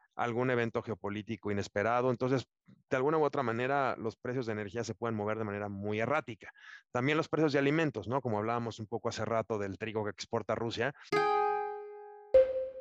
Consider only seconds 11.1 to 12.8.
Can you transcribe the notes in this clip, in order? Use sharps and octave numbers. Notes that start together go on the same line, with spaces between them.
G#4 G5
C5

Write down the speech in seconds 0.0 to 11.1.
algún evento geopolítico inesperado. Entonces, de alguna u otra manera, los precios de energía se pueden mover de manera muy errática. También los precios de alimentos, ¿no? Como hablábamos un poco hace rato del trigo que exporta Rusia